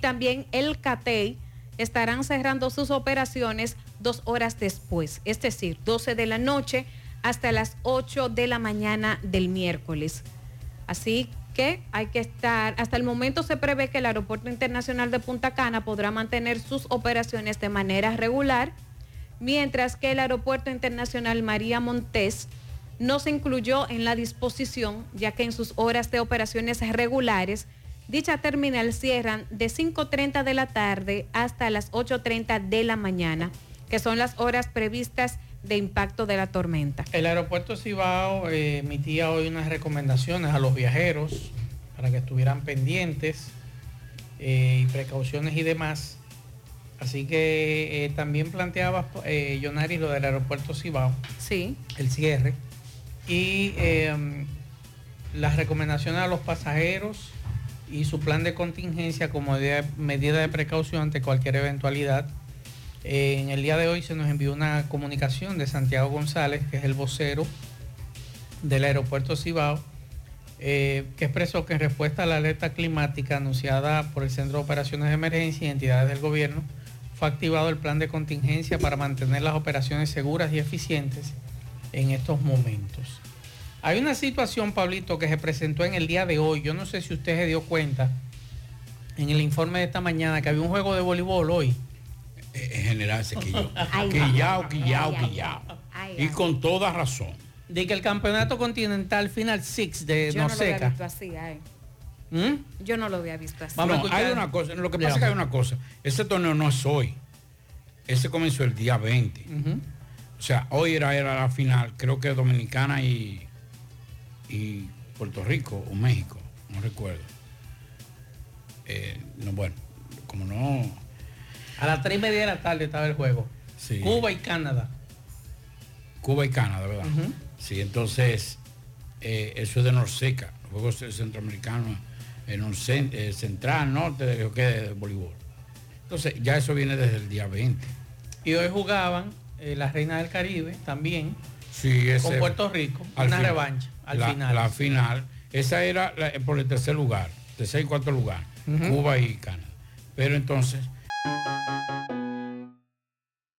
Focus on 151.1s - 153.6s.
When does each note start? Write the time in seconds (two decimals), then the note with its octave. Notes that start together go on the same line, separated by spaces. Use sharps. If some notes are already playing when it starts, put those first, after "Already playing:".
Already playing: G#5
151.25 D3 D4
151.45 C#3 C#4
151.67 C#3 C#4
151.89 C#3 C#4
152.09 B2 B3 G#5